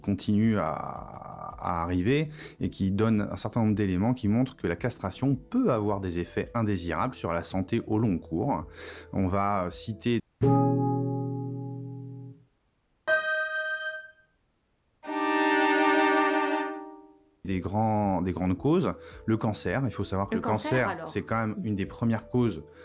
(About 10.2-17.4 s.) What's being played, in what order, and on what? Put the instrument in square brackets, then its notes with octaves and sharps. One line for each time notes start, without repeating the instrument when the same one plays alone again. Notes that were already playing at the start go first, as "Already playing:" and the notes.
[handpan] B2 E3 C#4 G#4
[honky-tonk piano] D#5 [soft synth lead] G6
[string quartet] D4 D#4 G4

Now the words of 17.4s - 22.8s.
des, grands, des grandes causes. Le cancer, il faut savoir que le, cancer, c'est quand même une des premières causes